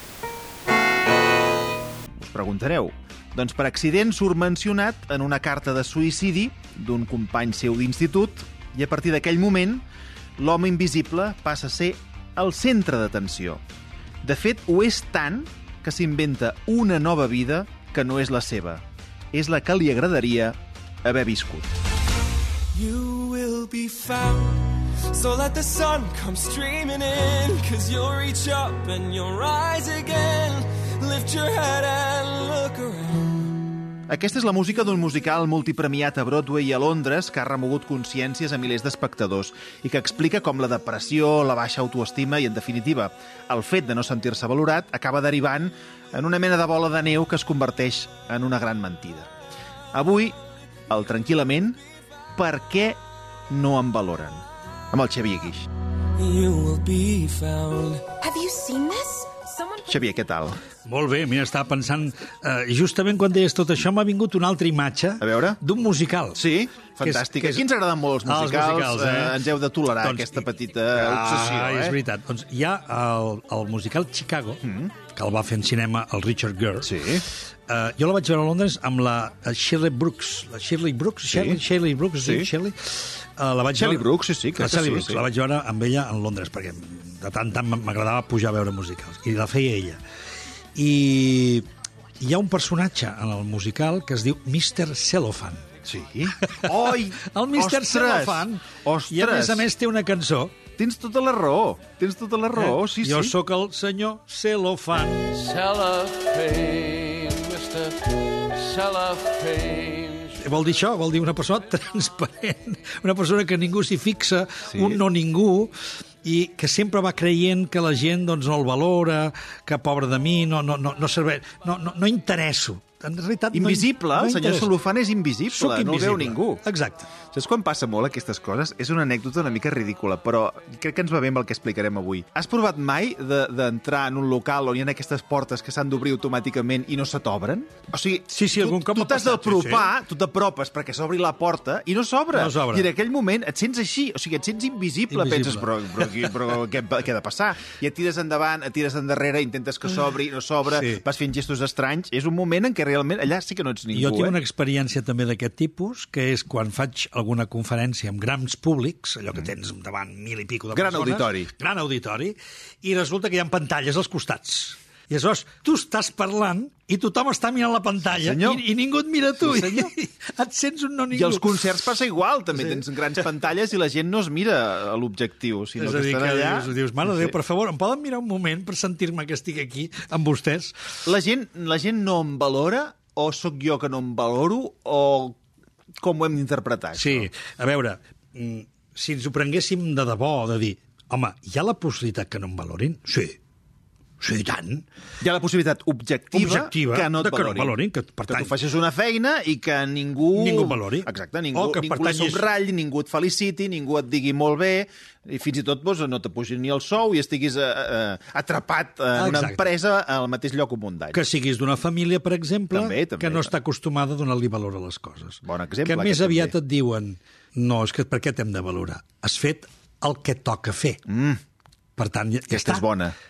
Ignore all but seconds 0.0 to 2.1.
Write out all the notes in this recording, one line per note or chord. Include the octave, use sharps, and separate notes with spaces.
A#4
B2 E3 A3 C#4 F#4 F5
F2 A#2 D#3 B4 D#5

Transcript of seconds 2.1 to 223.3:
Us preguntareu. Doncs per accident surt mencionat en una carta de suïcidi d'un company seu d'institut i a partir d'aquell moment l'home invisible passa a ser el centre d'atenció. De fet, ho és tant que s'inventa una nova vida que no és la seva. És la que li agradaria haver viscut. You will be found. So let the sun come streaming in. Cause you'll reach up and you'll rise again. Lift your head and look around. Aquesta és la música d'un musical multipremiat a Broadway i a Londres que ha remogut consciències a milers d'espectadors i que explica com la depressió, la baixa autoestima i, en definitiva, el fet de no sentir-se valorat acaba derivant en una mena de bola de neu que es converteix en una gran mentida. Avui, el Tranquil·lament, per què no em valoren? Amb el Xavier Guix. You will be found. Have you seen this? Someone Xavier, què tal? Molt bé, mira, estava pensant... Eh, justament quan deies tot això m'ha vingut una altra imatge... A veure? D'un musical. Sí? Fantàstic. Que és- que és- Aquí ens agraden molt els Ah, els musicals. musicals, eh? eh? Ens heu de tolerar Doncs, aquesta i- petita ah, obsessió, eh? És veritat. Doncs hi ha el, el musical Chicago, mm. Que el va fer en cinema el Richard Gere. Sí. Uh, jo la vaig veure a Londres amb la uh, Shirley Brooks. La Shirley Brooks? Sí. Shirley, Shirley Brooks, Sí. Shirley? Uh, la vaig Shirley veure- Brooks, sí, sí, La que Shirley sí, Brooks, sí. la vaig veure amb ella en Londres, perquè de tant tant m'agradava pujar a veure musicals. I la feia ella. I hi ha un personatge en el musical que es diu Mr. Cellophane. Sí? Oi! El Mr. Ostres! Cellophane. Ostres! I a més a més té una cançó. Tens tota la raó. Tens tota la raó, sí, jo sí. sóc el senyor Cellophane. Cellophane, Mr. Vol dir això, vol dir una persona transparent, una persona que ningú s'hi fixa, Sí. un no ningú, i que sempre va creient que la gent doncs, no el valora, que pobre de mi, no, no, no, no serveix, no, no, no interesso. En realitat, Invisible, no, el senyor. Solofan és invisible, Soc no el veu invisible. ningú. Exacte. Saps quan passa molt aquestes coses? És una anècdota una mica ridícula, però crec que ens va bé amb el que explicarem avui. Has provat mai de- d'entrar de, en un local on hi ha aquestes portes que s'han d'obrir automàticament i no se t'obren? O sigui, Sí, sí, tu, algun cop tu m'ha t'has passat, sí, d'apropar, tu t'apropes perquè s'obri la porta i no s'obre. No. I en aquell moment et sents així, o sigui, et sents invisible, Invisible. penses, però, però, aquí, però què, què ha de passar? I et tires endavant, et tires endarrere, intentes que s'obri, no s'obre, Sí. vas fent gestos estranys. És un moment en què realment allà sí que no ets ningú, Jo tinc eh? una experiència també d'aquest tipus, que és quan faig alguna conferència amb grans públics, allò que tens davant mil i pico de Mm. Gran persones... auditori. Gran auditori. I resulta que hi ha pantalles als costats. I aleshores, tu estàs parlant i tothom està mirant la pantalla senyor. i, i ningú et mira tu. Sí, senyor. I et sents un no ningú. I als concerts passa igual, també tens grans pantalles i la gent no es mira a l'objectiu, sinó és a que estan que allà... dius, dius, mare de Déu, per favor, em poden mirar un moment per sentir-me que estic aquí amb vostès? La gent, la gent no em valora o sóc jo que no em valoro o com ho hem d'interpretar, Sí, a veure, mm, si ens ho prenguéssim de debò, de dir, home, hi ha la possibilitat que no em valorin? Sí, sí, i tant. Hi ha la possibilitat objectiva, Objectiva, que no et de que no valorin. valorin, que, per que tant- tu facis una feina i que ningú... Ningú valori. Exacte, ningú, O que ningú pertanyis- subratlli, ningú et feliciti, ningú et digui molt bé, i fins i tot doncs, no te pugi ni el sou i estiguis eh, eh, atrapat en una Exacte. empresa al mateix lloc un munt d'anys. Que siguis d'una família, per exemple, També, també, que no està acostumada a donar-li valor a les coses. Bon exemple, Que més aviat també. et diuen, no, és que per què t'hem de valorar? Has fet el que toca fer. Mm, Per tant, ja, ja aquesta està. és bona.